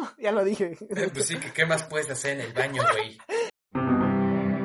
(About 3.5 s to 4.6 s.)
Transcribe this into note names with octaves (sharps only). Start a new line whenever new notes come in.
G2 C3 E3 G3
B2
C3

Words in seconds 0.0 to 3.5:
ya lo dije. Pues sí, que ¿qué más puedes hacer en el baño, güey?